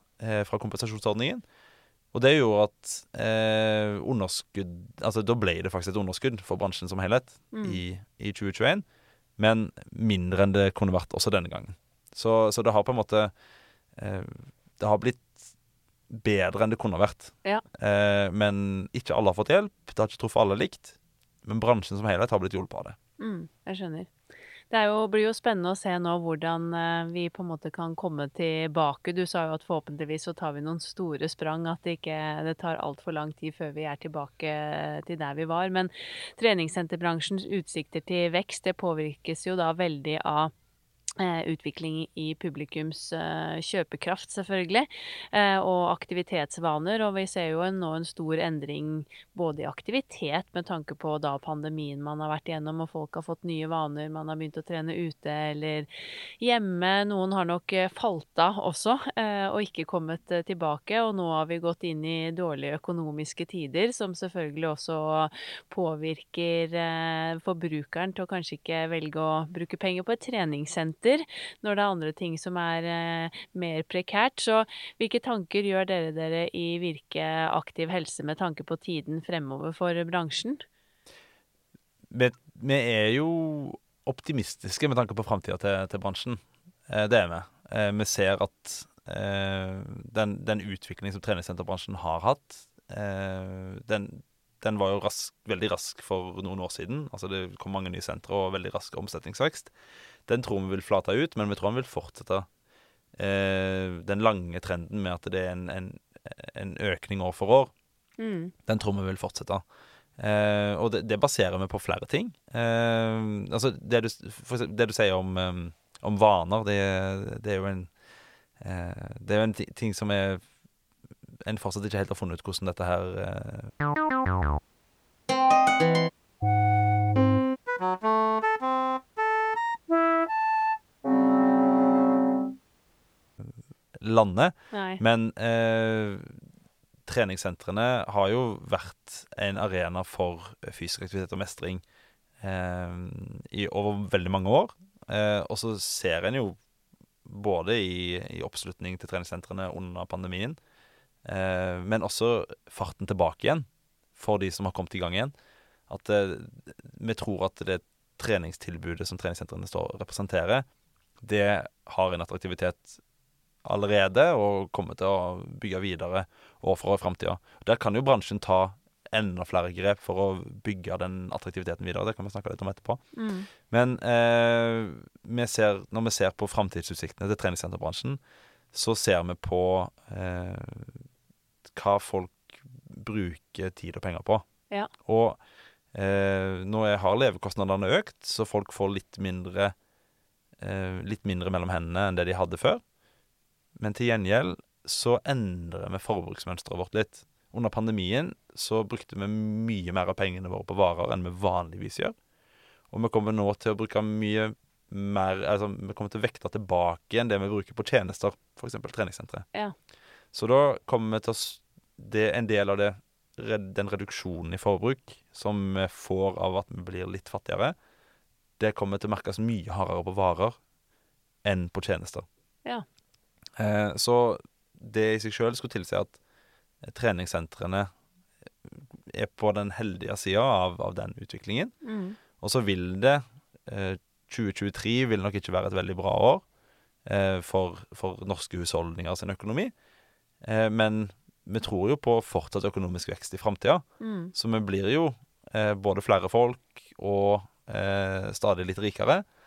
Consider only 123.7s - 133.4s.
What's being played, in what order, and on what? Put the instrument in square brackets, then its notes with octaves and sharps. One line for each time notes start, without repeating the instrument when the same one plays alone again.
[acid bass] D3
D#4
C4
F#2
D2
[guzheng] C4
D#5
F#5
E3
C6
[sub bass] G#2 [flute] F#5
[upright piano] C4
[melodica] B4
F#3
A3
A4
C4
A4
A#5
[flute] E4
A5
[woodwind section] C#3 F#3 G3 C4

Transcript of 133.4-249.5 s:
eh, lander. Nei. Men eh, treningssentrene har jo vært en arena for fysisk aktivitet og mestring eh, i over veldig mange år. Eh, og så ser en jo både i, i oppslutning til treningssentrene under pandemien, eh, men også farten tilbake igjen for de som har kommet i gang igjen. At eh, vi tror at det treningstilbudet som treningssentrene står representerer, det har en attraktivitet allerede og kommer til å bygge videre år for år i framtida. Der kan jo bransjen ta enda flere grep for å bygge den attraktiviteten videre. Det kan vi snakke litt om etterpå. Mm. Men eh, vi ser, når vi ser på framtidsutsiktene til treningssenterbransjen, så ser vi på eh, hva folk bruker tid og penger på. Ja. Og eh, nå har levekostnadene økt, så folk får litt mindre, eh, litt mindre mellom hendene enn det de hadde før. Men til gjengjeld så endrer vi forbruksmønsteret vårt litt. Under pandemien så brukte vi mye mer av pengene våre på varer enn vi vanligvis gjør. Og vi kommer nå til å bruke mye mer Altså, vi kommer til å vekte tilbake igjen det vi bruker på tjenester, f.eks. treningssentre. Ja. Så da kommer vi til å Det er en del av det, den reduksjonen i forbruk som vi får av at vi blir litt fattigere, det kommer til å merkes mye hardere på varer enn på tjenester. Ja. Eh, så det i seg sjøl skulle tilsi at treningssentrene er på den heldige sida av, av den utviklingen. Mm. Og så vil det eh, 2023 vil nok ikke være et veldig bra år eh, for, for norske husholdninger sin økonomi. Eh, men vi tror jo på fortsatt økonomisk vekst i framtida. Mm. Så vi blir jo eh, både flere folk og eh, stadig litt rikere.